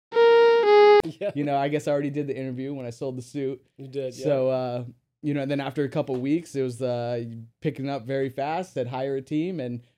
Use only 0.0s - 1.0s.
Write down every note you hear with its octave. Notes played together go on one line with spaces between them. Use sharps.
A#4
G#4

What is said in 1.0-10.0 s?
yeah. You know, I guess I already did the interview when I sold the suit. You did. Yeah. So, uh, you know, and then after a couple weeks, it was uh, picking up very fast. Said hire a team, and